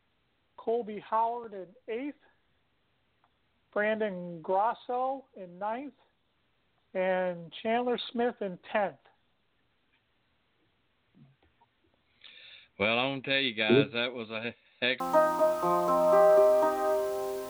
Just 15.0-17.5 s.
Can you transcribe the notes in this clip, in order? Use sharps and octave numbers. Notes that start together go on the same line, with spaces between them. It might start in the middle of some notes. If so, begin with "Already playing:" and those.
Already playing: F3 C4
D#4
D#4
F3
C4
G4
G4
D#4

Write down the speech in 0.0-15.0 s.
Colby Howard in eighth. Brandon Grosso in ninth, and Chandler Smith in tenth. Well, I'm gonna tell you guys that was a heck